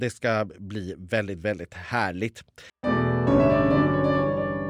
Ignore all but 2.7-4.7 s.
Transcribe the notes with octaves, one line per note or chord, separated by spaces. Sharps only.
E2 B2 A3 D5
A1 G2 D3 G3 C#4 C#5
E5
D5
G2 D3 F#3 C#4 D5
D5
C#5
D5
G2 E3 G3 C#5
D5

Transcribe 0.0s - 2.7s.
Det ska bli väldigt, väldigt härligt.